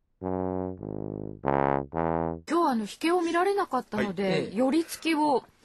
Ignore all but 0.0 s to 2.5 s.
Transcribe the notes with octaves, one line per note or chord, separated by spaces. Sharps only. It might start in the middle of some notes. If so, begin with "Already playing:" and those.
F#2
G#1
C#2
E2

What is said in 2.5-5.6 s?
今日あの、引けを見られなかったので、はい。ええ寄り付きを、